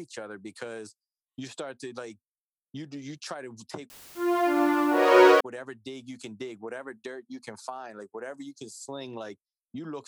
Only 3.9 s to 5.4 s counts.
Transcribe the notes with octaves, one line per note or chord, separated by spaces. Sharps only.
F4
D4
F#4 A#4 B4 C#5 D#5